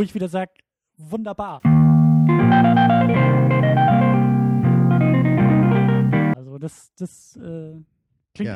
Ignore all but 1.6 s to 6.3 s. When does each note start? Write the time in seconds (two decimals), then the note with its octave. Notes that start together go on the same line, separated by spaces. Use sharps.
1.65 D#3 A#3
2.29 F4
2.39 A#2 F3 A#3 G4
2.52 G5
2.64 F5
2.76 G5
2.90 F5
3.01 C5
3.09 A#4
3.14 C3 D#3 G3 A#3 C5
3.51 C5
3.63 D#5
3.77 G5
3.88 C3 G3 A#3 F5
4.01 C5
4.14 G4
4.63 C3 F3 A#3
4.91 F4
5.01 D#4
5.14 C4
5.25 D#4
5.37 C3 G3 A#3 F4
5.50 D#4
5.63 F4
5.71 A#4
5.75 G4
5.88 A#4
6.13 D#3 G3 A#3